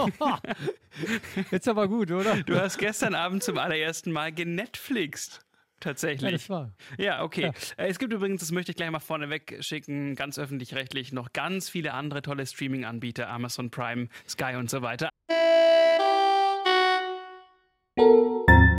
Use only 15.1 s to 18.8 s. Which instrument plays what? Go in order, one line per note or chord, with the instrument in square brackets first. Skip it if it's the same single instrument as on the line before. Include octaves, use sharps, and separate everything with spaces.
[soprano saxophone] E4
G4
F#4
[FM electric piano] B3 F#4 A4 A#4
D#2 G#2 F3 C4 A#5 A6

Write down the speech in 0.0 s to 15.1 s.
Jetzt aber gut, oder? Du hast gestern Abend zum allerersten Mal genetflixt. Tatsächlich. Ja, das war. Ja, okay. Ja. Äh, es gibt übrigens, das möchte ich gleich mal vorneweg schicken, ganz öffentlich-rechtlich noch ganz viele andere tolle Streaming-Anbieter, Amazon Prime, Sky und so weiter.